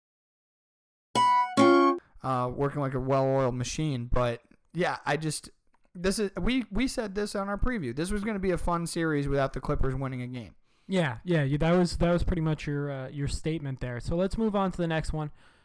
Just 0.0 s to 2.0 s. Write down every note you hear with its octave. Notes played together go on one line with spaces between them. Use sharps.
F#5 B5
C#4 F4 G5 C#6